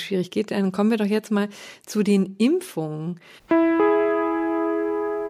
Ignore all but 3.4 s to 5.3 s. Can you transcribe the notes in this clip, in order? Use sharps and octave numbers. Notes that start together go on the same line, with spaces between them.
E4
G#4